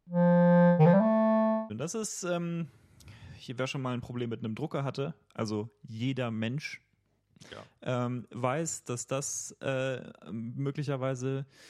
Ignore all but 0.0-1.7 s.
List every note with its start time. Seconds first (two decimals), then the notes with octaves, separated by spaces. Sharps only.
0.10 F3
0.79 D#3
0.86 F3
0.94 G3
1.01 A3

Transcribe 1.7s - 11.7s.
Und das ist, ähm, wer schon mal ein Problem mit einem Drucker hatte, also jeder Mensch ja. ähm, weiß, dass das äh, möglicherweise